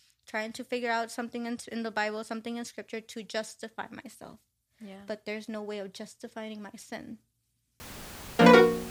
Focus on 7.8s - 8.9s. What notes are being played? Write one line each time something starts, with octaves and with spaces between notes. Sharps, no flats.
F3 A#3 D4 A#4
B4
F#4 A#4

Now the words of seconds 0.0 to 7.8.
trying to figure out something in, in the Bible, something in Scripture to justify myself. yeah, But there's no way of justifying my sin.